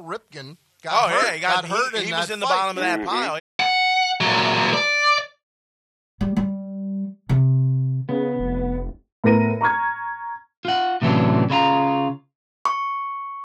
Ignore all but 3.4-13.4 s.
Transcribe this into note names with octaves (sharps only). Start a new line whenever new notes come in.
F#5
A#2 F#3
D5
G3
G3
C3
C#3 B3
F1
A2 B3 A#4 A#6 D#7
A#5 C#6 F6 G#6
F4 F#5
A2 C3 E3 F#3 C#4 D4
C#3 E4 F4 A#5
C#6